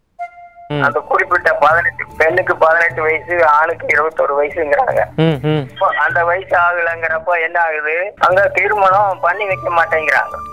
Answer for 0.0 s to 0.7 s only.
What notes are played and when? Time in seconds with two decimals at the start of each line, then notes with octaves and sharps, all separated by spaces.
0.19 F5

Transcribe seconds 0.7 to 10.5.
அந்த குறிப்பிட்ட பதினெட்டு பெண்ணுக்கு பதினெட்டு வயசு ஆணுக்கு இருபத்தொரு வயசுங்கிறாங்க. அந்த வயசு ஆகலைங்கிறப்ப என்ன ஆகுது? அங்க திருமணம் பண்ணி வைக்க மாட்டேங்கிறாங்க.